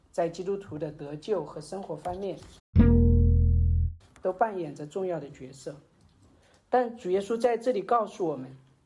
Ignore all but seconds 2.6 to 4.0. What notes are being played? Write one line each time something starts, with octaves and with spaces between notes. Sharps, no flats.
E1 A#3